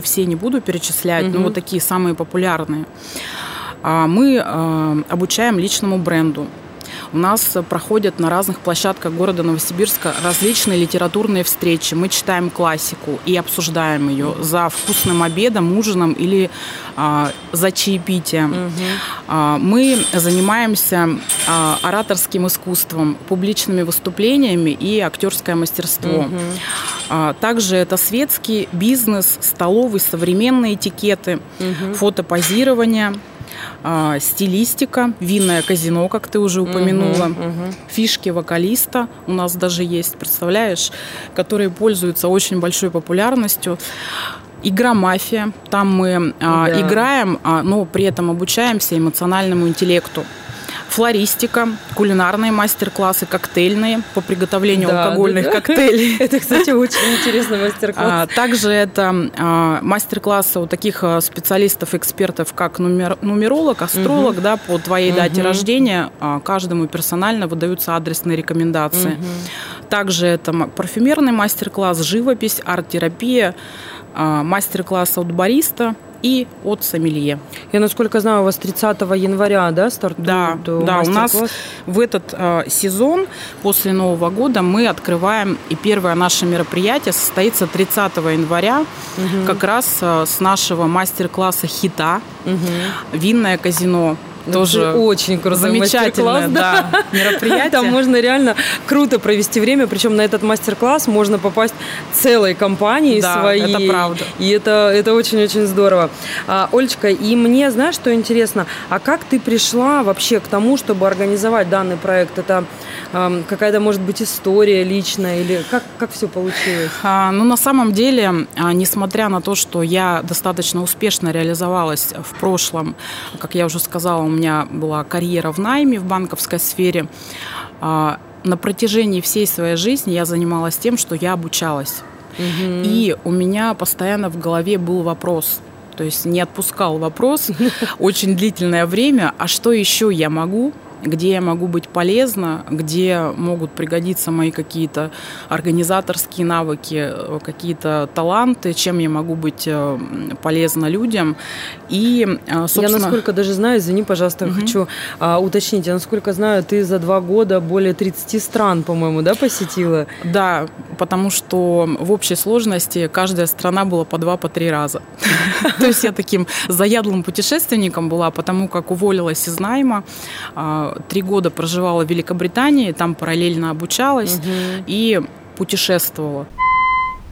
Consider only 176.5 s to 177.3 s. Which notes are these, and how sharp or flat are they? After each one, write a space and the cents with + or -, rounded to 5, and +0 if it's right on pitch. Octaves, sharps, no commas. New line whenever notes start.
C6 -30